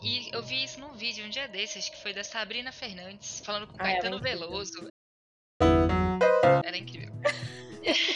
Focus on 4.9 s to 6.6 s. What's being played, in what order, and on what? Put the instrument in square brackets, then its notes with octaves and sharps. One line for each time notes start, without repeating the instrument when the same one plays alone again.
[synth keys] G1 E2 [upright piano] B3 E4
[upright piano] F#3
[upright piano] B4 D#5 [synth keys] C5
[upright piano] C#2 F5 [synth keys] C5